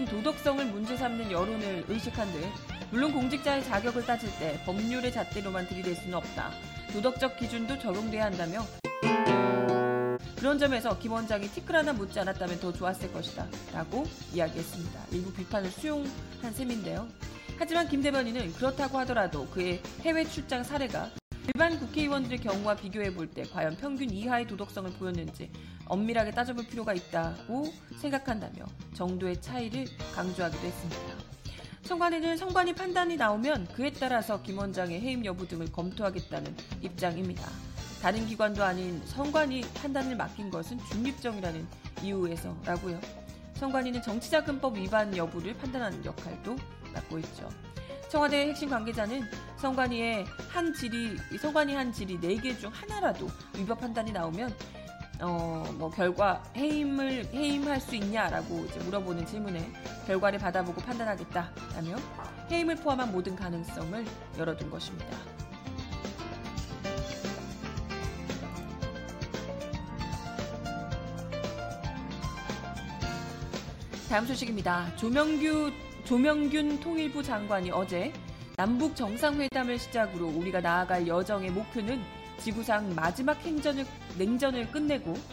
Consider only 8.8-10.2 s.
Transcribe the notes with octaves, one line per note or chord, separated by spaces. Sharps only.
C5
A3 A#3 G#4 A4
B2 G3
F#4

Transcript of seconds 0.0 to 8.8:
도덕성을 문제 삼는 여론을 의식한 듯 물론 공직자의 자격을 따질 때 법률의 잣대로만 들이댈 수는 없다. 도덕적 기준도 적용돼야 한다며